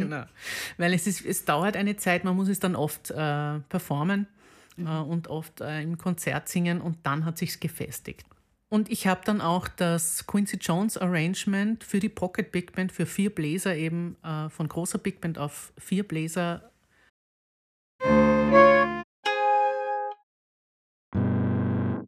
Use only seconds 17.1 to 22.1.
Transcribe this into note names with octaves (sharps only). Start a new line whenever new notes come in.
D2 C5
F4 C#5
G#4 C5 G#5
G2 B2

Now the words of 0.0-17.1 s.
Genau. Weil es, ist, es dauert eine Zeit, man muss es dann oft äh, performen mhm. äh, und oft äh, im Konzert singen und dann hat sich's gefestigt. Und ich habe dann auch das Quincy Jones Arrangement für die Pocket Big Band für vier Bläser eben äh, von großer Big Band auf vier Bläser